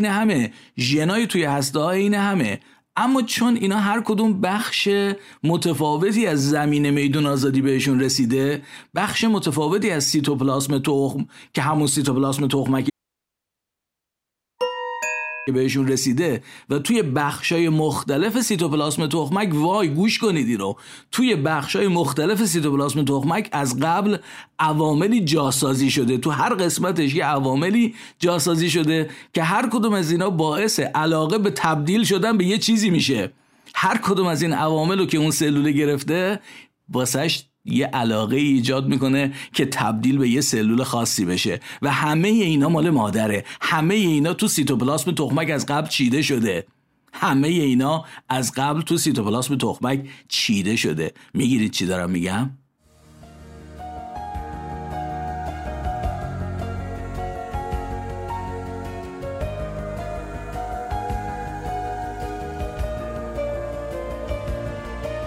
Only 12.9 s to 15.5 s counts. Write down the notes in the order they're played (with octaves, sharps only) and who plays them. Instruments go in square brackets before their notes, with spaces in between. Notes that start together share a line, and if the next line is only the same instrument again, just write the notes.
[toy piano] B4 [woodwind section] A#5 [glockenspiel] B5
[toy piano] D#5 [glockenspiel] G#6 D#7 E7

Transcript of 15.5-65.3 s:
بهشون رسیده و توی بخشای مختلف سیتوپلاسم تخمک وای گوش کنید رو توی بخشای مختلف سیتوپلاسم تخمک از قبل عواملی جاسازی شده. تو هر قسمتش یه عواملی جاسازی شده که هر کدوم از اینا باعث علاقه به تبدیل شدن به یه چیزی میشه. هر کدوم از این عوامل رو که اون سلول گرفته واسش یه علاقه ایجاد می‌کنه که تبدیل به یه سلول خاصی بشه. و همه اینا مال مادره. همه اینا تو سیتوپلاسم تخمک از قبل چیده شده. همه اینا از قبل تو سیتوپلاسم تخمک چیده شده. می‌گیرید چی دارم میگم؟